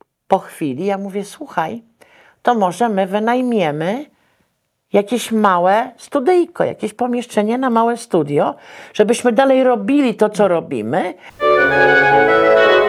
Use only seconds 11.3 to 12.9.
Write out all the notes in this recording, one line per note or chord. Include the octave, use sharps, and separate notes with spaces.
D2 D5
C#3 F#5
D2 G#5
F#5
C#3
G#5
A2 F#5
E3 E5
A2 E5
F#4
G#3
F#4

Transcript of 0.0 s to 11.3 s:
po chwili ja mówię, słuchaj, to może my wynajmiemy jakieś małe studyjko, jakieś pomieszczenie na małe studio, żebyśmy dalej robili to, co robimy,